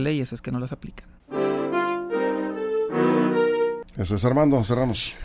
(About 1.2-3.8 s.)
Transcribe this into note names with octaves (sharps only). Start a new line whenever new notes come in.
D3 G3 C4 E4 G4
F4
G3 C4 D#4 A#4
A4
D#3 F#3 B3 E4
A#4